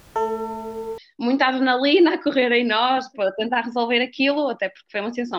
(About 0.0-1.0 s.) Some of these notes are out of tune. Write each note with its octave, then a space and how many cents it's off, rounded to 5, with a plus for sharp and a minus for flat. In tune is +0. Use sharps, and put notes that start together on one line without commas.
A3 +0 A4 +35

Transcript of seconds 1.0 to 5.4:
muita adrenalina a correr em nós para tentar resolver aquilo, até porque foi uma situação